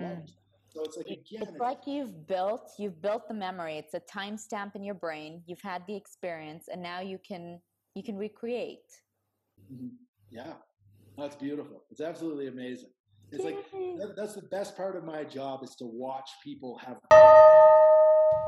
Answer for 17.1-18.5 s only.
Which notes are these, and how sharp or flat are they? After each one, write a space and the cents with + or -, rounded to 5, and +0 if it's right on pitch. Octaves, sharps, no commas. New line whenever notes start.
D#5 +0 A5 +25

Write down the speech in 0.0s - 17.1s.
light. So it's like again, it's, like you've built you've built the memory. It's a timestamp in your brain. You've had the experience, and now you can you can recreate. Mm-hmm. Yeah, that's beautiful. It's absolutely amazing. It's like that, that's the best part of my job is to watch people have